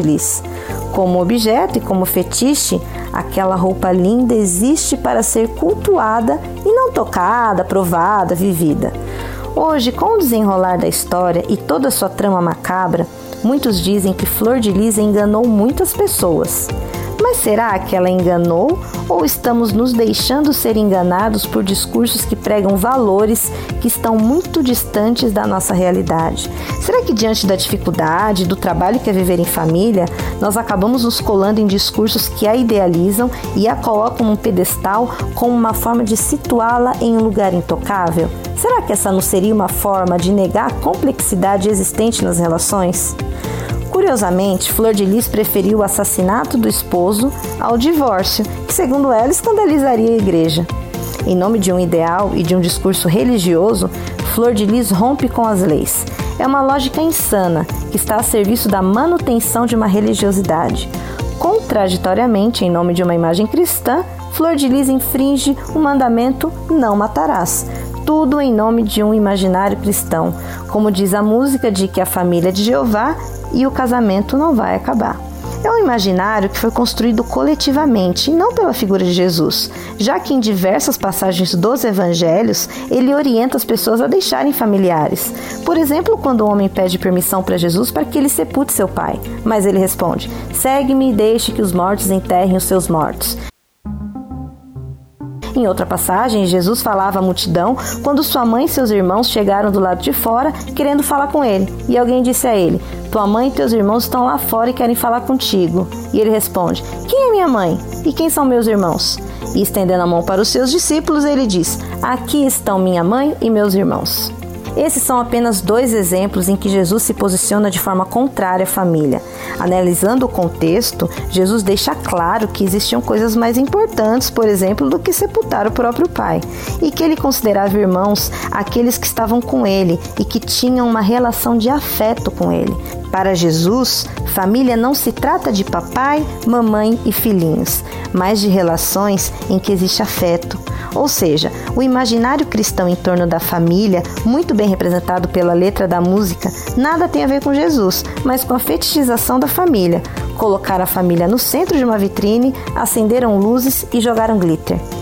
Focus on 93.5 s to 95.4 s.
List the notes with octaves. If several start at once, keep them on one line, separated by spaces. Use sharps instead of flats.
D2 D3 G#3
G#3
C4
D#2 D3 C4
D2 C3
C3 D4